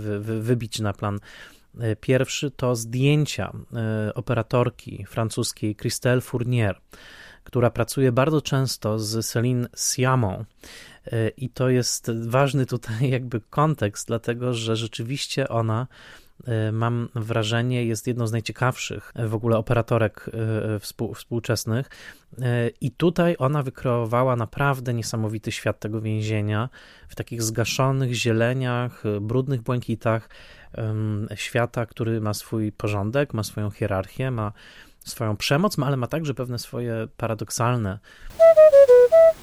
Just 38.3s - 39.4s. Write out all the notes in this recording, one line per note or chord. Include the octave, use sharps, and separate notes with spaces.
E5
D#5
C#5
B4
E5